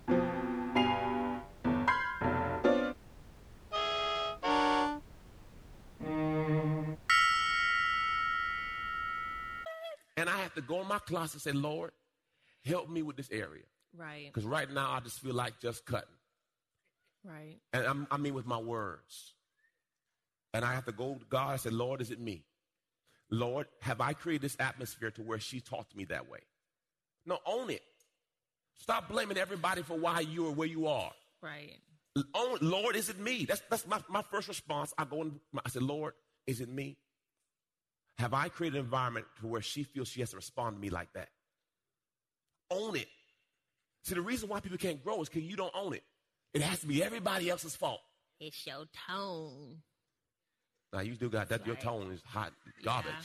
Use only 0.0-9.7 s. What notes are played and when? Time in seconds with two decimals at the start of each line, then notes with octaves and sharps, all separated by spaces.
0.08 F2 B2 F3
0.75 G2 B2 G#5 C7 F7
1.64 G1 E2
1.87 B5 C6 F6 G6 G#6 C7
2.21 F1 B1
2.64 B3 C4 D4 F4 C#5 D5
3.74 G#4 E5 D#6
4.44 D4 F#4 A#4 C#5
6.02 D#3
7.10 E6 F6 A#6 B6 C#7 F7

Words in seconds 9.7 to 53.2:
And I have to go in my closet and say, Lord, help me with this area. Right. Because right now I just feel like just cutting. Right. And I'm, I mean with my words. And I have to go to God and say, Lord, is it me? Lord, have I created this atmosphere to where she talked to me that way? No, own it. Stop blaming everybody for why you are where you are. Right. Lord, is it me? That's, that's my, my first response. I go and I said, Lord, is it me? Have I created an environment to where she feels she has to respond to me like that? Own it. See, the reason why people can't grow is because you don't own it. It has to be everybody else's fault. It's your tone. Now you do got that. Your tone is hot garbage.